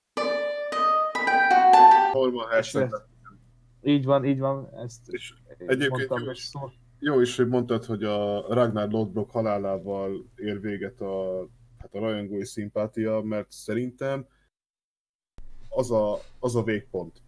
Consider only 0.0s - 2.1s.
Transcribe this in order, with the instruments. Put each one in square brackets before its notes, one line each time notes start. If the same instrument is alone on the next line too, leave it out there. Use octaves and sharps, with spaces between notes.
[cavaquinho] D5
D#5
B5
G5
F#4
A5
G4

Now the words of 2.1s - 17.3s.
Norman Herceg. Így van, így van, ezt És egyébként mondtam jó hogy is. Jó is, hogy mondtad, hogy a Ragnar Lodbrok halálával ér véget a, hát a rajongói szimpátia, mert szerintem az a, az a végpont.